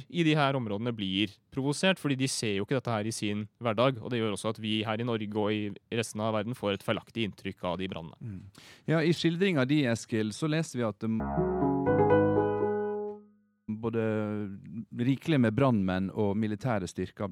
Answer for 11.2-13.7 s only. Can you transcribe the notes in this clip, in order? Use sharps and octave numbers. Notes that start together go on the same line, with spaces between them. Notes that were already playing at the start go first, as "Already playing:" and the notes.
Already playing: C#2
F#3
C#3
G#1 B4
G#4
G#2 B4
G#3
G#3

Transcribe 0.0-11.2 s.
i de her områdene, blir provosert. Fordi de ser jo ikke dette her i sin hverdag. Og det gjør også at vi her i Norge og i resten av verden får et feilaktig inntrykk av de brannene. Mm. Ja, I skildringa di, Eskil, så leser vi at